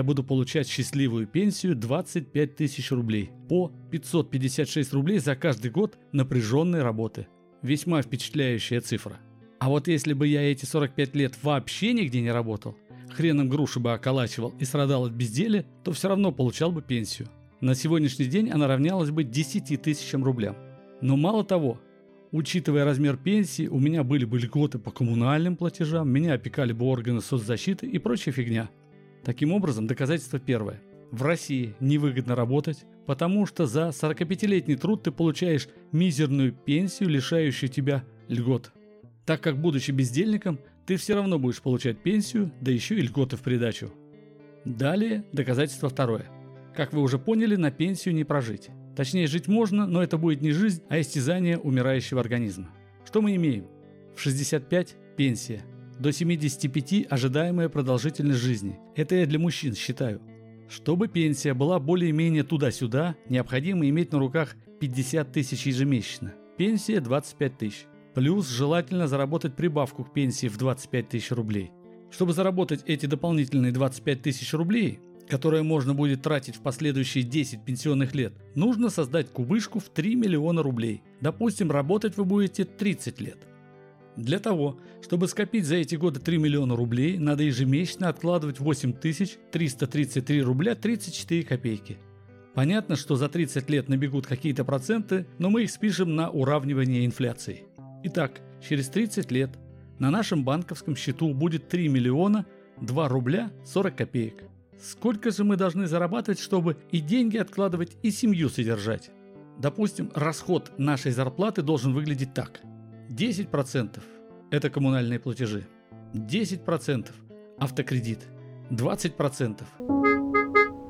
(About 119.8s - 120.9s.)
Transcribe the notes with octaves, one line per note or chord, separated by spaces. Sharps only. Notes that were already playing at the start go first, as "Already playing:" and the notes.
Already playing: B3
C#4
G#4
G#4
G#4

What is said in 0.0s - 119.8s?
буду получать счастливую пенсию 25 тысяч рублей по 556 рублей за каждый год напряженной работы. Весьма впечатляющая цифра. А вот если бы я эти 45 лет вообще нигде не работал, хреном груши бы околачивал и страдал от безделия, то все равно получал бы пенсию. На сегодняшний день она равнялась бы 10 тысячам рублям. Но мало того, Учитывая размер пенсии, у меня были бы льготы по коммунальным платежам, меня опекали бы органы соцзащиты и прочая фигня. Таким образом, доказательство первое. В России невыгодно работать, потому что за 45-летний труд ты получаешь мизерную пенсию, лишающую тебя льгот. Так как, будучи бездельником, ты все равно будешь получать пенсию, да еще и льготы в придачу. Далее, доказательство второе. Как вы уже поняли, на пенсию не прожить. Точнее, жить можно, но это будет не жизнь, а истязание умирающего организма. Что мы имеем? В 65– пенсия. До 75– ожидаемая продолжительность жизни. Это я для мужчин считаю. Чтобы пенсия была более-менее туда-сюда, необходимо иметь на руках 50 тысяч ежемесячно. Пенсия 25 тысяч. Плюс желательно заработать прибавку к пенсии в 25 тысяч рублей. Чтобы заработать эти дополнительные 25 тысяч рублей, которое можно будет тратить в последующие 10 пенсионных лет, нужно создать кубышку в 3 миллиона рублей. Допустим, работать вы будете 30 лет. Для того, чтобы скопить за эти годы 3 миллиона рублей, надо ежемесячно откладывать 8333 рубля 34 копейки. Понятно, что за 30 лет набегут какие-то проценты, но мы их спишем на уравнивание инфляции. Итак, через 30 лет на нашем банковском счету будет 3 миллиона 2 рубля 40 копеек. Сколько же мы должны зарабатывать, чтобы и деньги откладывать, и семью содержать? Допустим, расход нашей зарплаты должен выглядеть так. 10%– это коммунальные платежи, 10%– автокредит, 20%–